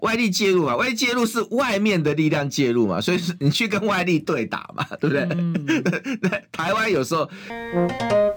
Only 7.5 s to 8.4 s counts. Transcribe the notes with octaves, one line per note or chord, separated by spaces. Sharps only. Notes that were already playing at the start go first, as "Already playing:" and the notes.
Already playing: A#3
F3
C4
A#3
G#3